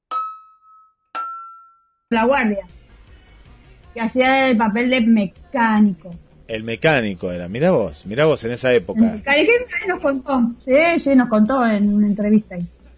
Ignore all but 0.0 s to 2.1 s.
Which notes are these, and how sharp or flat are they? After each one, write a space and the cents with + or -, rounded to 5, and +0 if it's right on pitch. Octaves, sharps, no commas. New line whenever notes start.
E6 -35
E6 +40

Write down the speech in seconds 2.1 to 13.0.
La Guardia, que hacía el papel de mecánico. El mecánico era, mira vos, mira vos en esa época. Mecánico y nos contó, sí, sí, nos contó en una entrevista ahí.